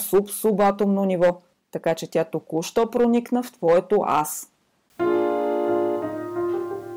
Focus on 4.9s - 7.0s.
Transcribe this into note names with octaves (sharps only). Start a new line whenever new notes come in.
A#3 D4 F4 G#4
F4
D#4
F4
G4
G4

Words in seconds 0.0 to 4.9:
суб-субатомно ниво, така че тя току-що проникна в твоето аз.